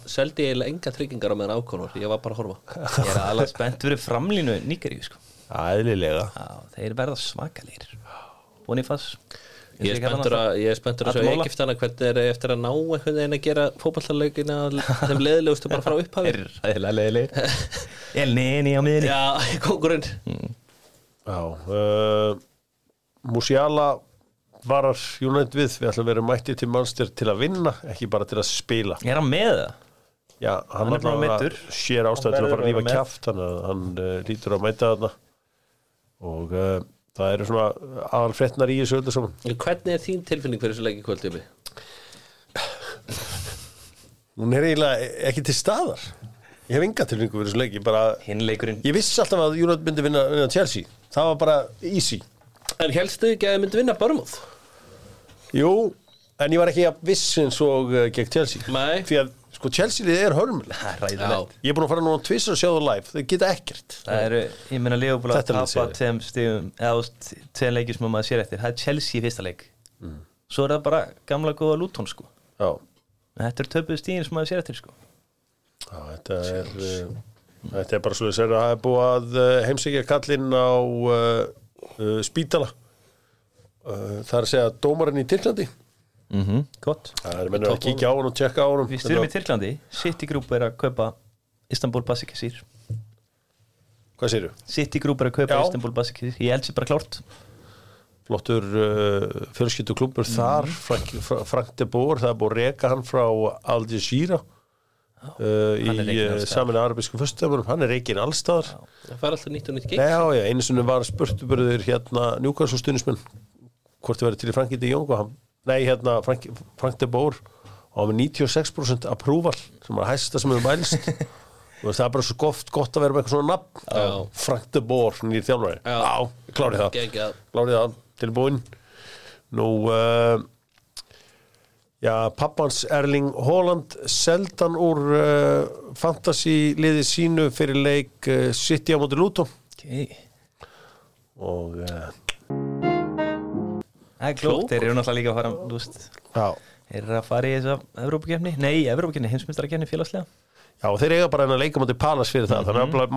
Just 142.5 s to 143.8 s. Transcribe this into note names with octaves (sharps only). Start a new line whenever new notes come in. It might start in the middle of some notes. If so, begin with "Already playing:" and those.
Already playing: C#2 C#3 G#3 F4
D#2 D#3 G#3 D#4 F4
D#4
G#2 F3 G#3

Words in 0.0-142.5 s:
seldi ég enga tryggingar á meðan ákonur, ég var bara að horfa. Ég er alveg spennt fyrir framlínu Níkaríu sko. Æðlilega Já, þeir verða svakalir Bonifass Ég er spenntur að, ég er spenntur að sjá Admola. Egiptana hvernig er eftir að ná einhvern veginn að gera fótballtarleikina þeim leðilegustu bara frá upphafi. Eru ræðilega leiðileg El Neni á miðinni Já, kongurinn Já uh, Musiala varar United við. Við ætlum að vera mætti til mannstyr til að vinna ekki bara til að spila. Er hann með það? Já, hann, Hann er bara meiddur. sér ástæð til að Hann fara að að kjaft þannig að hann uh, lítur að mæta þarna. Og uh, það eru svona aðal fréttnar í þessu öllu saman Hvernig er þín tilfinning fyrir þessu leiki kvöldjöfi? hún er eiginlega ekki til staðar ég hef enga tilfinningu fyrir þessu leiki bara, Hinn leikurinn ég vissi alltaf að United myndi vinna, vinna Chelsea það var bara easy En helstu ekki að þið myndi vinna Börmóð? jú, en ég var ekki að viss eins og uh, gegn Chelsea Nei. því að sko Chelsea liðið er hörmuleg. Það ræðilegt ég er búin að fara núna tvisar að sjá það live. Þau geta ekkert. Það eru, ég meina Leopold að Þetta er alveg tapa séð. tveim stigum eða þú veist, tveim leikir sem maður sér eftir. Það er Chelsea í fyrsta leik. Svo er það bara gamla góða Luton sko. Já, þetta er töpuð stigin sem maður sér eftir sko. Já þetta er uh, þetta er bara svo þess að það er búið að uh, heimsækja kallinn á uh, uh, spítala. Uh, það er að segja dómarinn í Tyrklandi mm -hmm. Gott. Það er mennur að kíkja á hann og tjekka á hann Við styrum í Tyrklandi. City Group er að kaupa Istanbul Basikisir hvað séru? City Group er að kaupa Já. Istanbul Basikisir Ég held sér bara klárt. Flottur uh, fjölskyldu klubur þar Frank, Fra- Frank de Boer, það er búið að reka hann frá Al Jazeera uh, í uh, samin arabísku föstudagurum, hann er reikin allstaðar. Það fær alltaf nýtt og nýtt gig. Já, einu sinni var spurtuburður hérna Newcastle stunismenn hvort þið verið til í Franki de Jong og hann, nei, hérna Frank, Frank de Boer og hann með 96% approval sem var hæsta sem hefur mælst. Og það er bara svo gott, gott að vera með eitthvað svona nafn. Já. Frank de Boer, nýr þjálfari. Já. Já, klárið það. Klárið það, tilbúin Nú uh, Já, pappans Erling Haaland seldan úr uh, fantasy liði sínu fyrir leik uh, City á móti Luton. Okay. og uh,